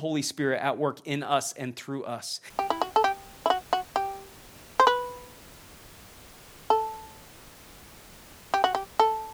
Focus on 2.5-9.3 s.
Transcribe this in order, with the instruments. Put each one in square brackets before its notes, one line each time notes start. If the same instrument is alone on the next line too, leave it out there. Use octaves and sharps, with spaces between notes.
[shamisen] G4
E4
F#4
A4
G4
E4
F#4
F#4
G4
C5
B4
A4
G4
F#4
G4
A4